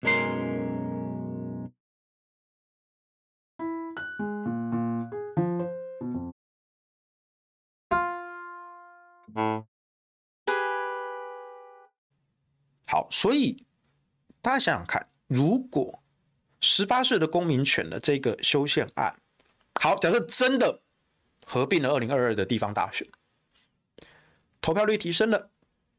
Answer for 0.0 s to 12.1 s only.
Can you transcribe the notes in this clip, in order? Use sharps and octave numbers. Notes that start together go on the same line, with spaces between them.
B1 F#2 G#3 C#4 A#4 C6
E4
F#6
G#3
A#2
A#2
G#4
F3
C5
B2
F2
F4
A2
G4 G#4 B4 G#5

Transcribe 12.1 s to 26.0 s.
好，所以大家想想看，如果十八岁的公民权的这个修宪案，好，假设真的合并了二零二二的地方大选，投票率提升了，